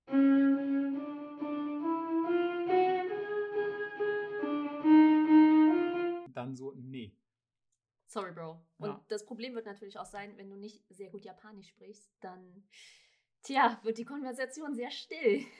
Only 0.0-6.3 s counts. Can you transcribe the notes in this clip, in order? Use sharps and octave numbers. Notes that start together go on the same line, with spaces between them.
C#4
C#4
D4
D4
E4
F4
F#4
G#4
G#4
G#4
D4
D#4
D#4
F4